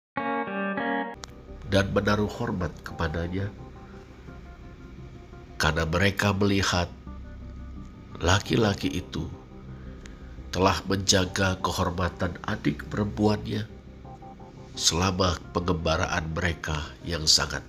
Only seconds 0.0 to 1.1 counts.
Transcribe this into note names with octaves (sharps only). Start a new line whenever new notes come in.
A#3 C#4
G3
A#3 C#4